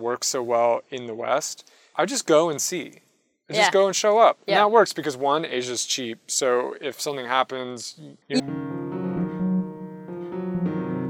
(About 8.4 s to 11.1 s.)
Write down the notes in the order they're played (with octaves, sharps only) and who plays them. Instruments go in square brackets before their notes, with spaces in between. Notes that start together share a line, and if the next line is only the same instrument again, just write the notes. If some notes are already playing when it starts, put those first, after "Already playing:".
Already playing: [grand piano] C#3
D#3
F3
F#3
F3
[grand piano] D#3 [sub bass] F3
[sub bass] F#3
[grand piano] F3
F#3
[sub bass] F3
[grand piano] D#3
C3
C3